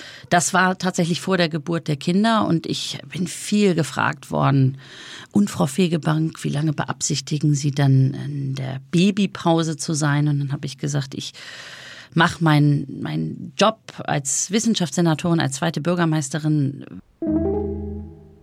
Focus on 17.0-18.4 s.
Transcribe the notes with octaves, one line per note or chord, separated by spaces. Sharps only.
E4
E2 D#3 G#3 D#4
E4
G4
G#4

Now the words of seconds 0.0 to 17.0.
das war tatsächlich vor der Geburt der Kinder und ich bin viel gefragt worden. Und Frau Fegebank, wie lange beabsichtigen Sie dann in der Babypause zu sein? Und dann habe ich gesagt, ich mache meinen mein Job als Wissenschaftssenatorin, als zweite Bürgermeisterin